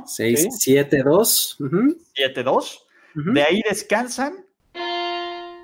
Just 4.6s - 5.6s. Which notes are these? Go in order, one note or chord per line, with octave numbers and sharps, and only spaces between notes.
F4 A#5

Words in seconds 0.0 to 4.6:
6-7-2. 7-2. De ahí descansan,